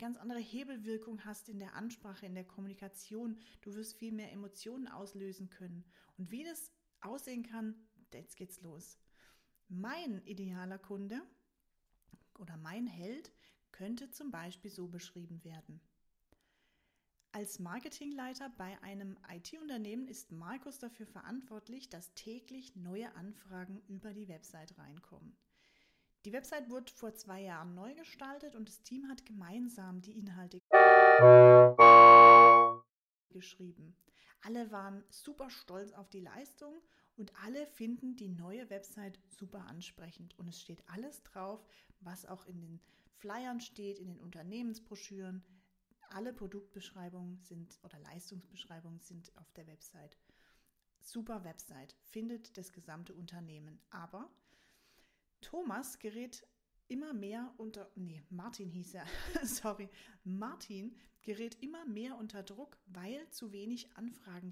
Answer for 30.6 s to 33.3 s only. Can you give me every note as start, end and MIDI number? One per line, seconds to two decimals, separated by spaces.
30.73 31.16 66
30.73 31.16 67
30.73 31.16 70
30.73 31.16 74
30.73 31.16 75
31.20 31.65 47
31.79 32.72 46
31.79 32.72 85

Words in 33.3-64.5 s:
geschrieben. Alle waren super stolz auf die Leistung und alle finden die neue Website super ansprechend und es steht alles drauf, was auch in den Flyern steht, in den Unternehmensbroschüren. Alle Produktbeschreibungen sind oder Leistungsbeschreibungen sind auf der Website. Super Website, findet das gesamte Unternehmen. Aber Thomas gerät immer mehr unter, nee, Martin hieß er, sorry, Martin gerät immer mehr unter Druck, weil zu wenig Anfragen